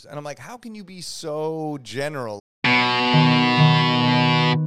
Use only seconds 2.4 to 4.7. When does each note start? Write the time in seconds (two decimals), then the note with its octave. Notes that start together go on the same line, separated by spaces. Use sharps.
2.65 B2 B3
3.13 D#3
3.60 D#3
4.07 B3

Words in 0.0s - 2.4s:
And I'm like, how can you be so general?